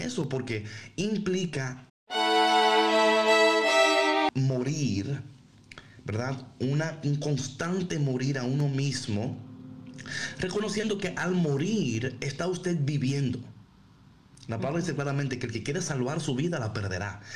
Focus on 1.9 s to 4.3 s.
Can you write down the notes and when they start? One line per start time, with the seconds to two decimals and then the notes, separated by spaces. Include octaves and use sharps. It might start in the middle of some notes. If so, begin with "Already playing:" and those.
2.13 A3 E4 A4 F#5
2.89 E5
3.28 E5
3.65 D#4 G4 E5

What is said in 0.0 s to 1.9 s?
eso porque implica